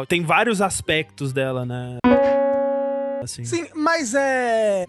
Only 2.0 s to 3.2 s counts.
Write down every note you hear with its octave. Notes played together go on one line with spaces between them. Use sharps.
B3
C#4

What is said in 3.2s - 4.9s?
Assim. Sim, mas é.